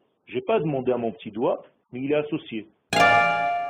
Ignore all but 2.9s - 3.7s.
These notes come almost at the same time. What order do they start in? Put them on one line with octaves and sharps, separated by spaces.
G#5 F5 D5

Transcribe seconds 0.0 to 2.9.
je n'ai pas demandé à mon petit doigt, mais il est associé.